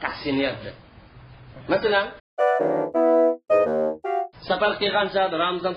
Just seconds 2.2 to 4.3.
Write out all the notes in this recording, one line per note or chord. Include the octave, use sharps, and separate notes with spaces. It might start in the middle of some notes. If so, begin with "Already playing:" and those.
B4 D5 E5 F#5
F2 D#3 E3 F#3 A#3 D4
B3 E4
E2 G#2 D#5
D#2
F#4 G4 F5